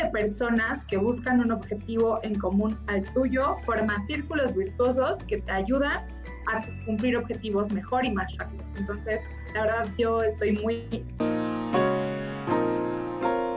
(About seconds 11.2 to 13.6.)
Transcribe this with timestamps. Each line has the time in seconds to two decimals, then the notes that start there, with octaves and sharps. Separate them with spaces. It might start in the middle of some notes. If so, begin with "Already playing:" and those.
Already playing: A#2 F3 A#3 D#4
11.73 C#3 G#3 C#4 F#4 C#5
12.47 A#2 F3 C4 D#4 A#4
13.21 C4 F4 A#4 C#5